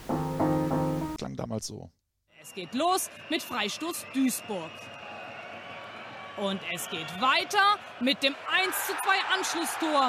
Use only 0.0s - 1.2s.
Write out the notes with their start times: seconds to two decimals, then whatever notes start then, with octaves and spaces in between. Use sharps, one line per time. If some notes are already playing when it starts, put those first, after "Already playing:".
0.09 F2 D#3 C4 D#4
0.40 F2 D#3 C4 D#4
0.71 F2 D#3 C4 D#4
1.01 D#4